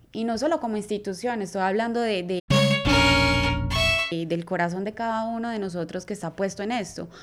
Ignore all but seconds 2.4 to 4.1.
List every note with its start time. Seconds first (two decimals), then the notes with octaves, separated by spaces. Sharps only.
2.50 C#3 G3 G#3 C#5
2.85 E1 A#1 C#4 D4 A#4
3.70 E5 C#6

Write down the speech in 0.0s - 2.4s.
Y no solo como institución, estoy hablando de,